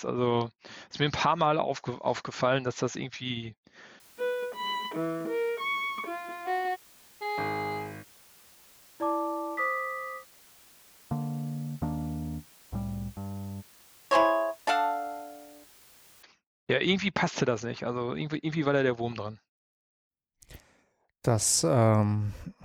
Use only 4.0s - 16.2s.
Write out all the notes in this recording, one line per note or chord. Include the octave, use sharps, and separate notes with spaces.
B4
B5
E3
A#4
C#6
F4
F#4
G#4
G#1
E4 D5 A5 D6
C5 D6 D#6 B6
D3 A#3
D#2 D#3 A#3 D4
C2 A2 G3
G2
E4 G#4 C5 C#5
D4 A4 F5 F#5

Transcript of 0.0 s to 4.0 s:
Also ist mir ein paar Mal aufge aufgefallen, dass das irgendwie,